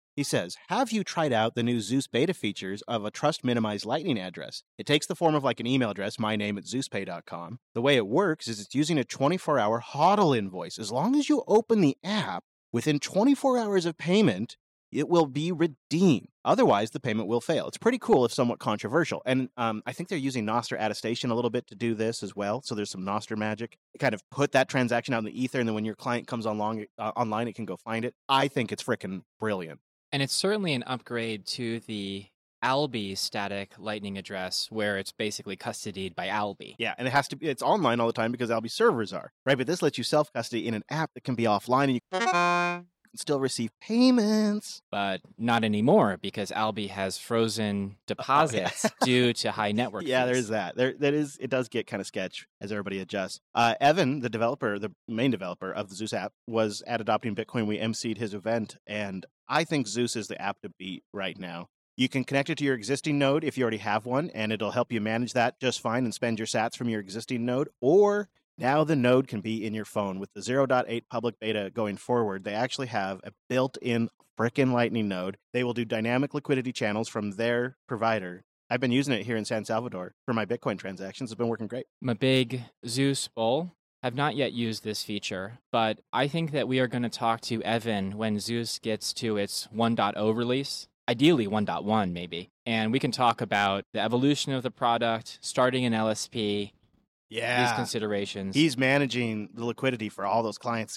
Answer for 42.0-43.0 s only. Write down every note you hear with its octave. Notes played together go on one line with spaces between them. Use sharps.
F#3
A#3
F#4
F3